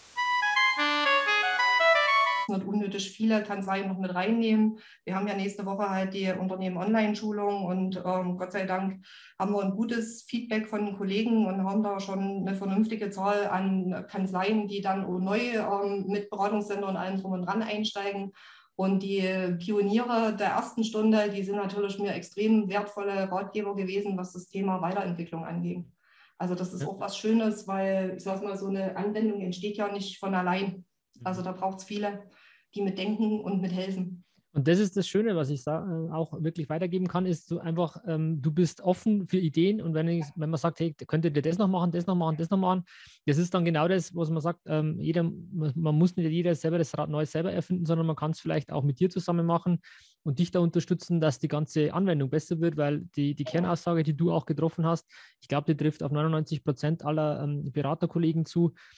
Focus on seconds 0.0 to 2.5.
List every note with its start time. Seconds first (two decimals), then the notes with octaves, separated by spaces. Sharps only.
0.17 B5
0.42 G#5
0.56 C6
0.79 D4
1.06 C#5
1.27 G#4
1.43 F#5
1.59 B5
1.80 E5
1.95 D5
2.07 C#6
2.26 B5